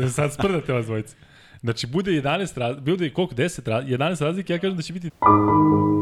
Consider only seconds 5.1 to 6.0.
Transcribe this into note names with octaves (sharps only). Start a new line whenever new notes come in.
B5
G#2 D6
D#3 B5
G#2